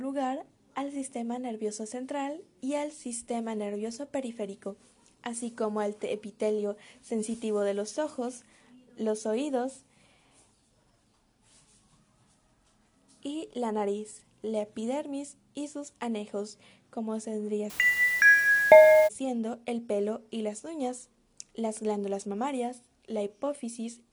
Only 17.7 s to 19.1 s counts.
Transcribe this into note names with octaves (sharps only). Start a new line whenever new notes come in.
B6
G#6
D#5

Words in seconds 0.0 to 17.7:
lugar al sistema nervioso central y al sistema nervioso periférico así como el epitelio sensitivo de los ojos, los oídos y la nariz, la epidermis y sus anejos, como vendría